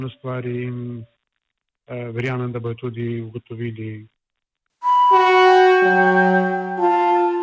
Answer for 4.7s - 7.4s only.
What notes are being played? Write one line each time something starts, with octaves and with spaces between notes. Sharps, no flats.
B5
F#4
G5
F#3
F4 A5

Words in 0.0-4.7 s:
na stvari in eh, verjamem, da bojo tudi ugotovili,